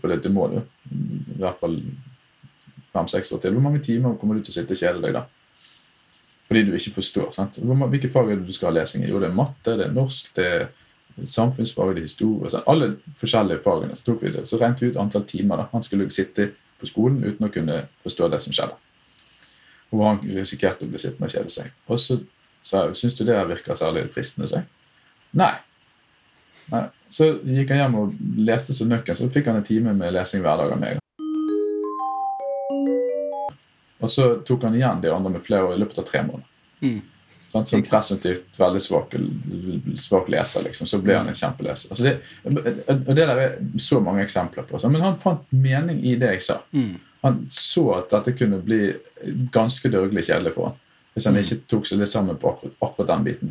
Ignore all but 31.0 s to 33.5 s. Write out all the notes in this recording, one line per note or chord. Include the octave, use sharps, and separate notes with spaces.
D#4
D#4
G#4
C6
G5
C#5
C#4
B4
D5
G#5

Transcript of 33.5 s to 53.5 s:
da. Og så tok han igjen de andre med flere år i løpet av tre måneder. Mm. Sånn, Som presumptivt veldig svak, svak leser, liksom. Så ble han en kjempeleser. Altså det, og det der er så mange eksempler på. Men han fant mening i det jeg sa. Mm. Han så at dette kunne bli ganske dørgelig kjedelig for han. Hvis han ikke tok seg litt sammen på akkurat, akkurat den biten.